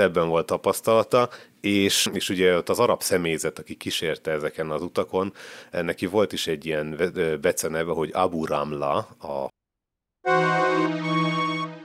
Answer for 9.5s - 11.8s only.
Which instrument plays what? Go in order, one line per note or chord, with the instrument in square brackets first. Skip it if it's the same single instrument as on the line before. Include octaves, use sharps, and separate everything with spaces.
[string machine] E3 D#4 [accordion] F#4 C5 F#5
[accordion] C#6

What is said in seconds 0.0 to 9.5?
ebben volt tapasztalata, és, és ugye ott az arab személyzet, aki kísérte ezeken az utakon, neki volt is egy ilyen beceneve, hogy Abu Ramla, a